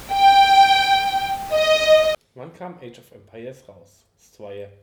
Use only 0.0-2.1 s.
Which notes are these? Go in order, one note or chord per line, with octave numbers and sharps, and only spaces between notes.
G5
D#5